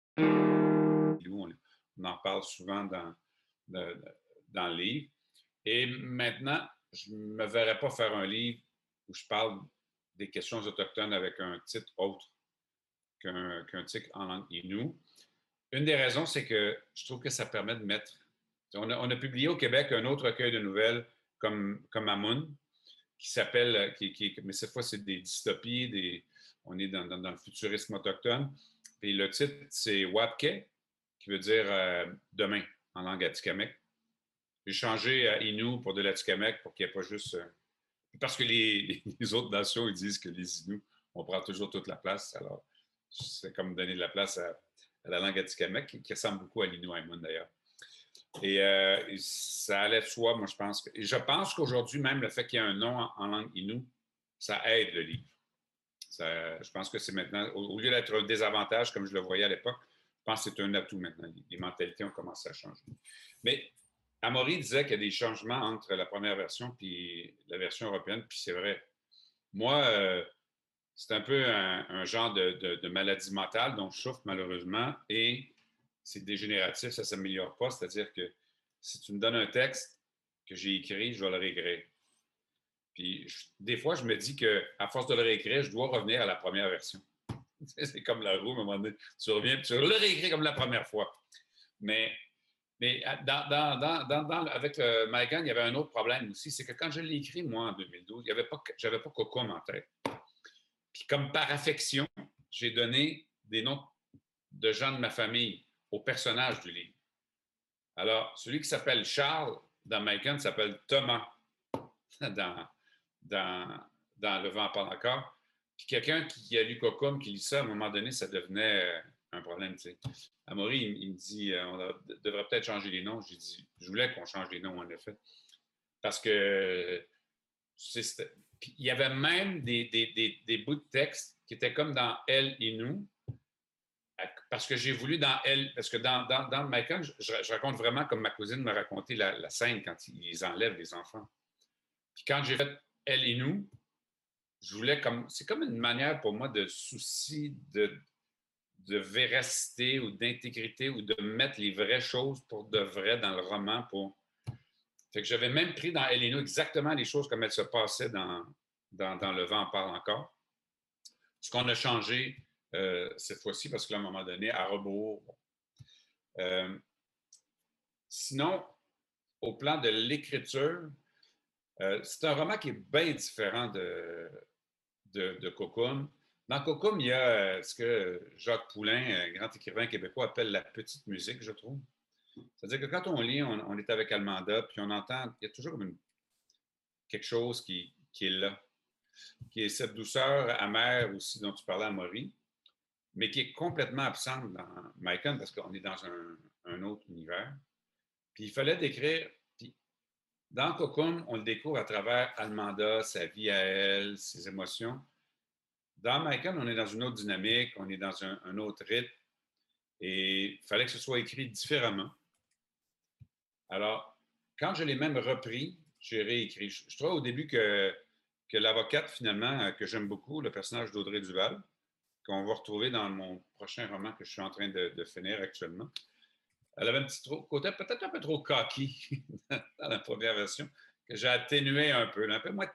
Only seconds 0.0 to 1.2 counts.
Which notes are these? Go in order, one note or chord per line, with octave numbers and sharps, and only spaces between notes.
D#3 G3